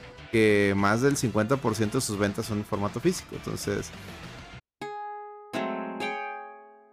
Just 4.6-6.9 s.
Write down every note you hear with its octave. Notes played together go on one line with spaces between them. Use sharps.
G#4
F#3 G#3 A3 C4
G#4 C#5 G5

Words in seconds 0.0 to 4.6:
que más del 50% de sus ventas son en formato físico. Entonces,